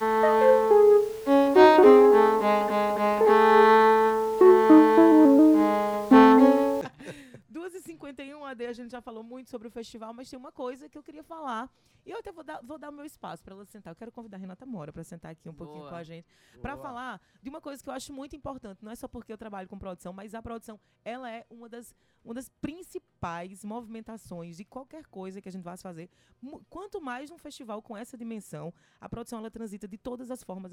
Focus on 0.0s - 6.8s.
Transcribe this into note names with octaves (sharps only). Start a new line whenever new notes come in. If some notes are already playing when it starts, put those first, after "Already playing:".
Already playing: A3
D#5
C5
G#4
C#4
D#4 F#4
F#4
C4 G#4
A3
G#3
G#3
G#3
A4
A3 G#4
A3 F#4
D#4
E4
D#4
C#4
D#4
G#3
A3 C4
C#4